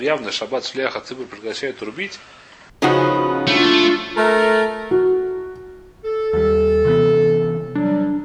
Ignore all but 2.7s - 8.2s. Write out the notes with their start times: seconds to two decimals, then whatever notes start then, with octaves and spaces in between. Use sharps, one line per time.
2.82 C#3 F3 B3 C#4 D#4 F#4
3.47 A3 D4 F4
4.16 A3 A#4
4.91 F#4
6.05 A4
6.33 D#2 G3
6.85 C3 E3 B3
7.75 F#3 G3 D4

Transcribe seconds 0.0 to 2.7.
явный шаббат шляха цибур прекращает трубить,